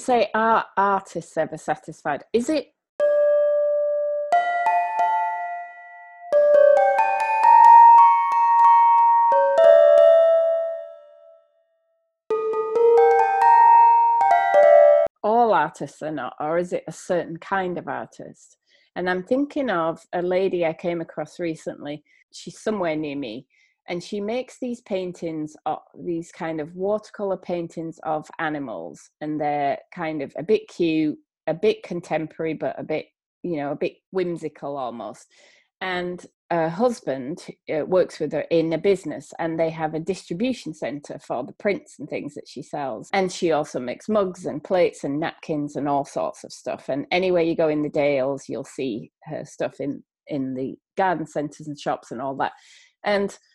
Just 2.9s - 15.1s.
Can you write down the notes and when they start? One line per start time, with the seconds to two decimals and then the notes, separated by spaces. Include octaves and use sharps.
3.00 D5
4.32 F5
4.66 A5
4.99 F5
6.33 D5
6.54 C#5
6.77 G5
6.99 A5
7.20 A5
7.44 A#5
7.65 A#5
7.98 C#6
8.32 A#5
8.59 A#5
8.64 C#6
8.98 A#5
9.32 C#5
9.58 E5
9.64 D5
9.98 E5
12.30 A4
12.53 A4
12.75 A#4
12.98 G5
13.11 G5
13.19 A5
13.42 A#5
14.21 G5
14.31 F5
14.54 D5
14.63 E5